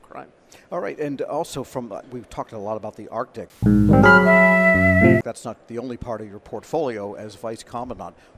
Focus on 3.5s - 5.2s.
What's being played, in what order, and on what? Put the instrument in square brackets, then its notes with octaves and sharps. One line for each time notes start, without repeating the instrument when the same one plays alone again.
[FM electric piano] A#1 G#2
[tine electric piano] D#3 G3 C4
[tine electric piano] F#3 [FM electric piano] G#4 B5 [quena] F6
[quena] E5
[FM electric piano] F#2
A2 C3 F3